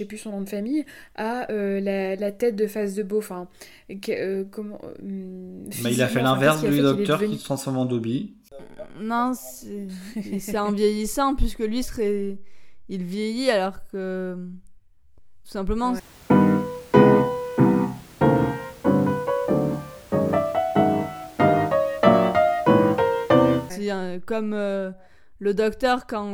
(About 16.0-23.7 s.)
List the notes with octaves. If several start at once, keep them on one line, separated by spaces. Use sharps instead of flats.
G2 D#3 G3 B3 B4
C#2 C3 E3 G#3 B3 B4
C2 C3 E3 G3 B3
E1 D#2 C#3 E3 A3 A#4 C5
A1 G2 D3 G3 C4 B4 C#5
B4
B4 C#5
D#2 D3 F#3 A3 C4 C5 D5
G#1 F#2 D#3 G#3 C#5 D#5
D5 E5
E5 F#5
G#1 F#2 D#3 G#3 E5 F#5
G#1 G2 D#3 G3 D#5 F5
C#5 D#5
A#1 A#2 F#3 A#3 D5 E5
D#5 F5
A#1 G#2 E3 B4 C#5
A#4 C5
E2 C3 E3 C5 D5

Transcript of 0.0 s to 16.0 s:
sais plus son nom de famille, à euh, la, la tête de face de beau. Enfin, euh, comment euh, Bah, il a fait l'inverse du docteur devenu- qui se transforme en Dobby. Non, c'est c'est en vieillissant, puisque lui serait. Il vieillit alors que. Tout simplement, Ouais.